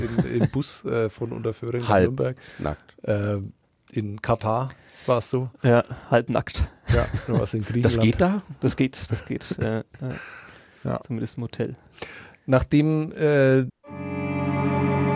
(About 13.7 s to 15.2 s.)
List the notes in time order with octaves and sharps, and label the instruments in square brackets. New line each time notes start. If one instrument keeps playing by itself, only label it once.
[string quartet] F#2 C#3 G#3 D4